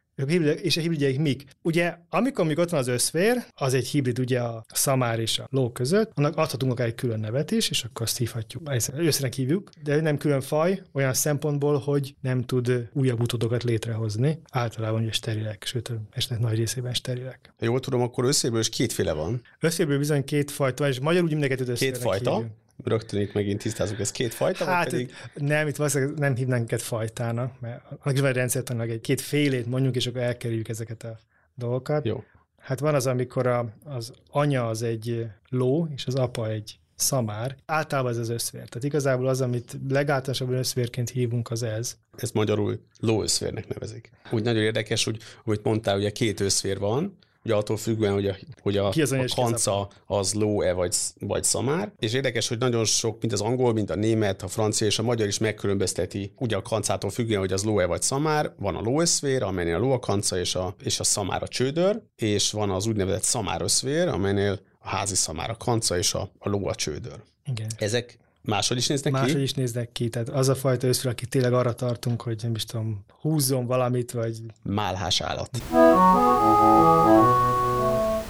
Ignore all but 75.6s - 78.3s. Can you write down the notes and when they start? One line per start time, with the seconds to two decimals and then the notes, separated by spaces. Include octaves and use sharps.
75.71 B3 E4
75.92 F#3 F#4
76.12 B3 G#4
76.26 F#4
76.33 A2 G#4
76.53 A2
76.74 E3
76.94 A2
77.03 E4
77.15 B2 F#4
77.35 B2
77.55 B2
77.76 A3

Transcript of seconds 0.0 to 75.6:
A hibridek, és a hibridjeik mik? Ugye, amikor még ott van az összfér, az egy hibrid ugye a szamár és a ló között, annak adhatunk akár egy külön nevet is, és akkor azt hívhatjuk. Összenek hívjuk, de nem külön faj, olyan szempontból, hogy nem tud újabb utódokat létrehozni. Általában ugye sterilek, sőt, esetleg nagy részében sterilek. Ha jól tudom, akkor összéből is kétféle van. Összéből bizony két fajta, és magyarul úgy mindenket Két fajta? Hívjuk rögtön itt megint tisztázunk, ez két fajta? Hát pedig... nem, itt valószínűleg nem hívnánk őket fajtának, mert annak is van egy rendszertanilag egy két félét mondjuk, és akkor elkerüljük ezeket a dolgokat. Jó. Hát van az, amikor a, az anya az egy ló, és az apa egy szamár. Általában ez az összvér. Tehát igazából az, amit legáltalánosabban összvérként hívunk, az ez. Ez magyarul lóösszvérnek nevezik. Úgy nagyon érdekes, hogy, hogy mondtál, ugye két összvér van, ugye attól függően, hogy a, hogy a, a kanca az ló-e vagy, vagy szamár, és érdekes, hogy nagyon sok, mint az angol, mint a német, a francia és a magyar is megkülönbözteti, ugye a kancától függően, hogy az ló-e vagy szamár, van a lóösszvér, amelynél a ló a kanca és a, és a szamár a csődör, és van az úgynevezett szamárösszvér, amelynél a házi szamár, a kanca és a, a ló a csődör. Igen. Ezek máshogy is néznek Máshogy ki? is néznek ki, tehát az a fajta őszről, aki tényleg arra tartunk, hogy nem is tudom, húzzon valamit, vagy Málhás állat.